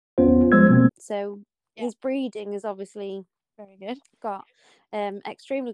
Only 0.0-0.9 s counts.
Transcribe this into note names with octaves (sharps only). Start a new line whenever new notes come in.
G#1 E2 B3 C#4 F4 C5
F3 G3 G#3 C5 E6 G#6
B2 A#3 C4